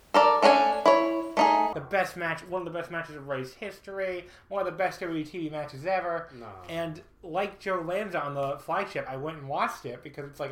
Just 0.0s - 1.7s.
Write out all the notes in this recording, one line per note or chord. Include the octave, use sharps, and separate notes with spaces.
A4 A#4 D5
A3 C#4 D4 A#4 G#5
E4 C#5
A3 D#4 G#4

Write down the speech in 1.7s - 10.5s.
the best match, one of the best matches of race history, one of the best WWE TV matches ever. No. And like Joe Lanza on the flagship, I went and watched it because it's like,